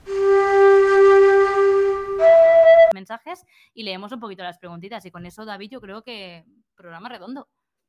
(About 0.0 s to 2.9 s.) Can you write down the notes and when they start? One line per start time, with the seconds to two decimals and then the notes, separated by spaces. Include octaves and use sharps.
0.07 G4
2.20 E5